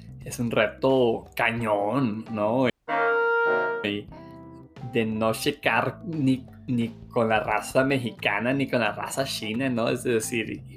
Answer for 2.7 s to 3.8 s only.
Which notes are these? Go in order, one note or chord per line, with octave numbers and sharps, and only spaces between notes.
D#3 A#3 C#4 A#4
C3 D#3 F#3 A#3